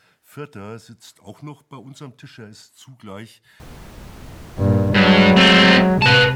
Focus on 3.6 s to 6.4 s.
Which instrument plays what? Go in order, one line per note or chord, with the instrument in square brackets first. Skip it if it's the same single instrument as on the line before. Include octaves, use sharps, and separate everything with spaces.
[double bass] G2 A#2
[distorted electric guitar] G2 [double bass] F#3 G#3
[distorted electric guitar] A3 C4
[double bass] C3 [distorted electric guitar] B4 A5